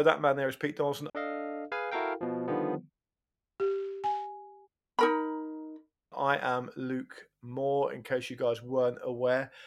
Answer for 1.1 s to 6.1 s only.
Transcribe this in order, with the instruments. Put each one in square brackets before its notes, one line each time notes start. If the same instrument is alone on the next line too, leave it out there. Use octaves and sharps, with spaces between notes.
[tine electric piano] D4 A4 D#5 F5
G#4 B4 F5 G#5
E4 F#4 A4 A#4 F5 G5
B2 F3
D3 D#3 F3 G3 B3
[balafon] G4
G#5
[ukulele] D#4 A#4 B5